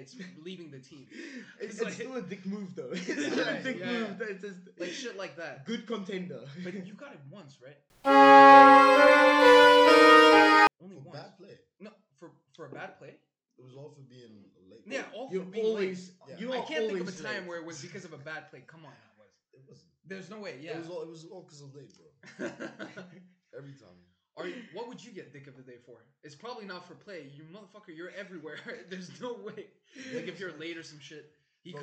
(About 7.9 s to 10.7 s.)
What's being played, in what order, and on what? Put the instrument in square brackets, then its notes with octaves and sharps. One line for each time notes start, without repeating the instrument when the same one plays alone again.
[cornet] C#4 [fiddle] G#4
[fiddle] C5
[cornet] D4
[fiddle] B4
[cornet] D#4 [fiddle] A#4
[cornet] D#4 [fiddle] G#4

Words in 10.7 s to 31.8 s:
Only For once. bad play. No, for for a bad play. It was all for being late. Yeah, all You're for being always. late. Yeah. You I can't think of a time late. where it was because of a bad play. Come on, that was. It was. There's no way. It Yeah. was all. It was all because of late, bro. Every time. Are you, what would you get dick of the day for? It's probably not for play. You motherfucker, you're everywhere. There's no way. Like if you're late or some shit. He Bro.